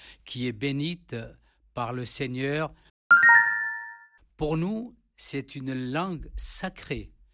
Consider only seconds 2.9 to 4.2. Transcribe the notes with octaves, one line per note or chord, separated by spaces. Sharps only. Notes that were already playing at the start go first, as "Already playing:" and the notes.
F6
G6
A#6
A#5
A6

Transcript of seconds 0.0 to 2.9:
qui est bénite par le Seigneur.